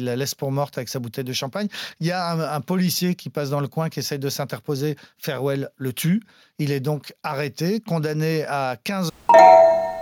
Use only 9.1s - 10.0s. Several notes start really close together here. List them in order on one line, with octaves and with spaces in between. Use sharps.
A#5 E5 F#5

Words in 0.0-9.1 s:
la laisse pour morte avec sa bouteille de champagne. Il y a un, un policier qui passe dans le coin, qui essaye de s'interposer. Farewell le tue. Il est donc arrêté, condamné à 15